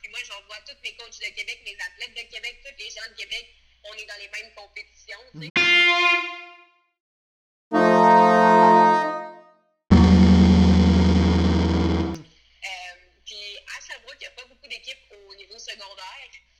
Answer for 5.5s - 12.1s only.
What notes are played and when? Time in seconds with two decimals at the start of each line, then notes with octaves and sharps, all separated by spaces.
5.57 F4
7.74 F3 A3 D#4 F4
9.91 E2 F#3 G3 A#3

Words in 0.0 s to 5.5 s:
Puis moi, j'en vois tous mes coachs de Québec, mes athlètes de Québec, tous les gens de Québec, on est dans les mêmes compétitions, tu sais.